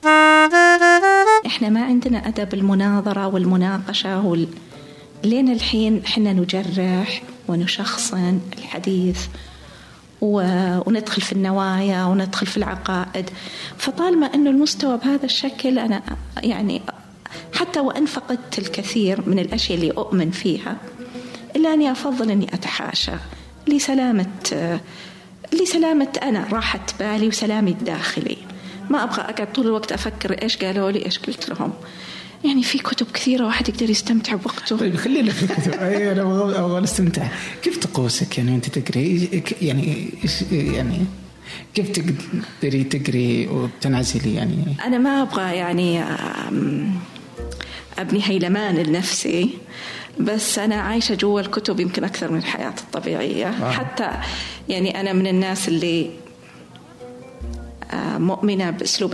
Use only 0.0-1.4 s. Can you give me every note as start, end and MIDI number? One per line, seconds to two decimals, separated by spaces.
0.05 0.45 63
0.52 0.75 65
0.80 0.97 65
1.02 1.22 67
1.25 1.37 69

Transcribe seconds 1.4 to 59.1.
إحنا ما عندنا أدب المناظرة والمناقشة وال لين الحين إحنا نجرح ونشخصن الحديث وندخل في النوايا وندخل في العقائد. فطالما إنه المستوى بهذا الشكل أنا يعني حتى وإن فقدت الكثير من الأشياء اللي أؤمن فيها إلا أني أفضل أني أتحاشى. لسلامة لسلامة أنا راحه بالي وسلامي الداخلي. ما أبغى أقعد طول الوقت أفكر إيش قالوا لي إيش قلت لهم. يعني في كتب كثيرة واحد يقدر يستمتع بوقته. طيب خلينا في الكتب. أي أنا أبغى أستمتع. كيف طقوسك؟ يعني وأنت تقري؟ يعني يعني كيف تقدري تقري وتنعزلي؟ يعني أنا ما أبغى يعني أبني هيلمان لنفسي بس أنا عايشة جوا الكتب يمكن أكثر من الحياة الطبيعية. آه. حتى يعني أنا من الناس اللي آه، مؤمنة بأسلوب